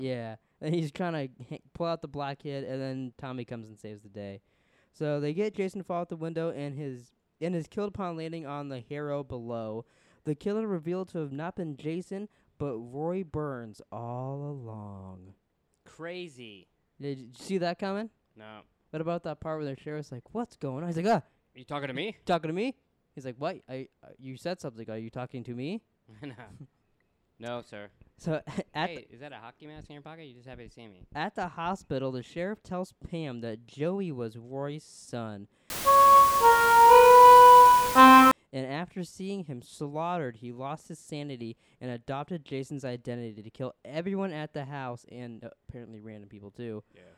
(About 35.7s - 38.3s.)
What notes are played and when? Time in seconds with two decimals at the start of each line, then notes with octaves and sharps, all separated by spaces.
35.86 C#5
36.42 A#4
36.90 B4
37.97 C4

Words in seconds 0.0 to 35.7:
Yeah, and he's trying to h- pull out the black kid, and then Tommy comes and saves the day. So they get Jason to fall out the window, and his and is killed upon landing on the harrow below. The killer revealed to have not been Jason, but Roy Burns all along. Crazy. Did you see that coming? No. What about that part where the sheriff's like, "What's going on?" He's like, "Ah, Are you talking to me? talking to me?" He's like, "What? I uh, you said something? Are you talking to me?" no. No, sir. So at hey, is that a hockey mask in your pocket? You just happy to see me. At the hospital, the sheriff tells Pam that Joey was Roy's son,